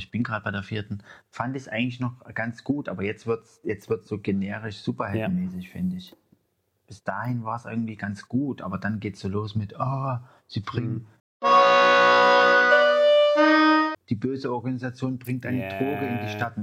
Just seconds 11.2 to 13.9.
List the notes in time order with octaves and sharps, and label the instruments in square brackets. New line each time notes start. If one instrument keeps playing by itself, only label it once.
[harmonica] B3 C#5
[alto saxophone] D5
[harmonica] D#4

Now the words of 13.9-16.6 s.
die böse Organisation bringt eine. Ja. Droge in die Stadt und